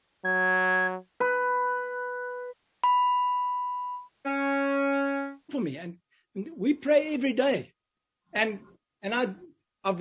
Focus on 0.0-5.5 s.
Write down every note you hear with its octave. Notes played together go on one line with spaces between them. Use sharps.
F#3 G#6
B4
B5
C#4